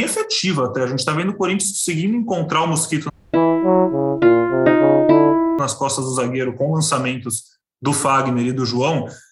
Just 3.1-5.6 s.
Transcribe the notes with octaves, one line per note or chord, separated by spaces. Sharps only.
E3 E4
F#3
C#3
A#2 F4
C3
D#4
C#3
D3 E4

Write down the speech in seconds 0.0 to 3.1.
efetiva até. A gente está vendo o Corinthians conseguindo encontrar o mosquito